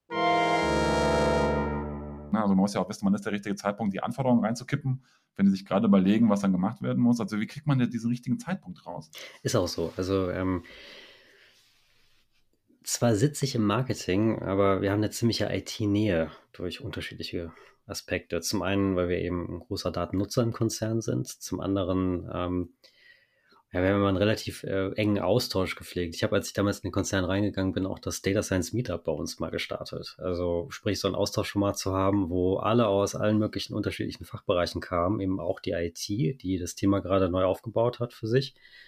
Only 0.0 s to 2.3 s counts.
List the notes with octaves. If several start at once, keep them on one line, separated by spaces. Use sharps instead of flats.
G#2 E3 A#4 F5 C6
D2